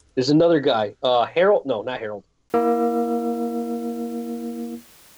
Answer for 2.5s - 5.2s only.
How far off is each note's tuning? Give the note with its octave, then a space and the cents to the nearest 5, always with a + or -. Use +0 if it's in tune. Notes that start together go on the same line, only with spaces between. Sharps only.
A#3 +15 E4 -10 E6 +35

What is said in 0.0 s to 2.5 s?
there's another guy. Uh Harold no, not Harold.